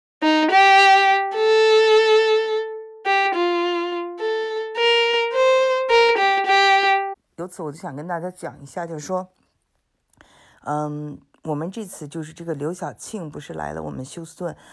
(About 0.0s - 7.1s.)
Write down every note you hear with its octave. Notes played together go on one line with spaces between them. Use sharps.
D#4
G4
A4
G4
F4
A4
A#4
C5
A#4
G4
G4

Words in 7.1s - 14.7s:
由此我就想跟大家讲一下，就是说。嗯。我们这次就是这个刘晓庆不是来了我们休斯顿